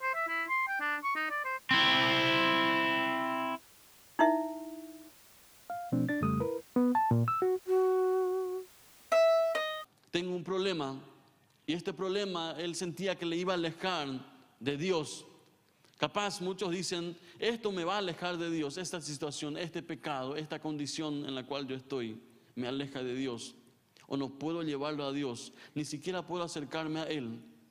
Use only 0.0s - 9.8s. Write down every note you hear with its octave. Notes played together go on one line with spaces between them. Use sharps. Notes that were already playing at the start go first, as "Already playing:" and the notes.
C5
E5
E4
C6
G5
D4
C#6
D#4
D5
C5
C4 E4
D#4 E4 E5
F5
B2 F3 A3 C4 D4
D4 D5 A6
F2 C#3 G3 A3 D#6
E4 A#4 B4
B3
A5
A#2
E6
F#4
F#4
E5
D#5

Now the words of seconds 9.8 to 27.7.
tengo un problema, y este problema él sentía que le iba a alejar de Dios. Capaz muchos dicen, esto me va a alejar de Dios, esta situación, este pecado, esta condición en la cual yo estoy, me aleja de Dios. O no puedo llevarlo a Dios, ni siquiera puedo acercarme a Él.